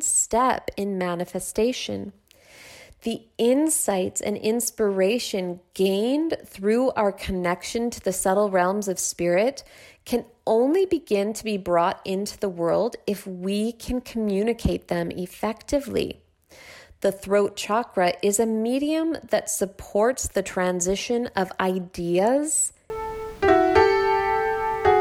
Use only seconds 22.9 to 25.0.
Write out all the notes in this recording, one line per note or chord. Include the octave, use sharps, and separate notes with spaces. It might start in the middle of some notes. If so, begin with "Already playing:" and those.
Already playing: A4
G4
E4 F#4
G4 A4
F#4 G#4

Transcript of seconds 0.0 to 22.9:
step in manifestation. The insights and inspiration gained through our connection to the subtle realms of spirit can only begin to be brought into the world if we can communicate them effectively. The throat chakra is a medium that supports the transition of ideas